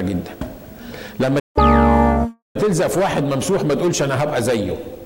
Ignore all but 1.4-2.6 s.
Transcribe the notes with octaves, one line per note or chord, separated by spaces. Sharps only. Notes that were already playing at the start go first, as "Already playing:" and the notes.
C#2 A#3 D4 G#4